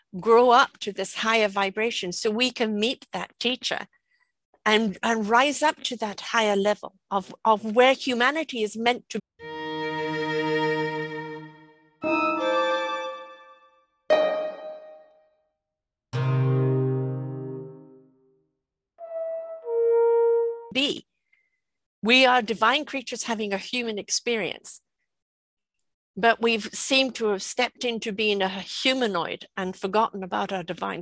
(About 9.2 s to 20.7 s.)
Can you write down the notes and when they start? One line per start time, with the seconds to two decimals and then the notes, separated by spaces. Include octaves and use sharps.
9.43 D#3 A#4
12.04 D#4 E4 D#6 E6
12.39 C5 A5 D6
14.10 D#5 G5
16.13 C3 D#3
19.01 E5
19.65 A#4